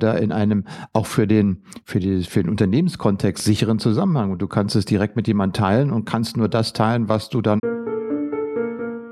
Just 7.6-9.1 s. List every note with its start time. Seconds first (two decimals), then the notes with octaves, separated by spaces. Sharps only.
7.63 A#3
7.87 A4
8.10 D4
8.32 A4
8.56 A#3
8.79 A#3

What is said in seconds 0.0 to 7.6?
da in einem auch für den, für, die, für den Unternehmenskontext sicheren Zusammenhang und du kannst kannst es direkt mit jemandem teilen und kannst nur das teilen, was du dann